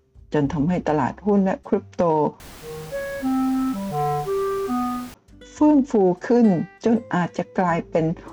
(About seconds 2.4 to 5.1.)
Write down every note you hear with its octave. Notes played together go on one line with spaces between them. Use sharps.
D#3
C#5
C4
G3
D3
G4
B3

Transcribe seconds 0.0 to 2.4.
จนทำให้ตลาดหุ้นและคริปโต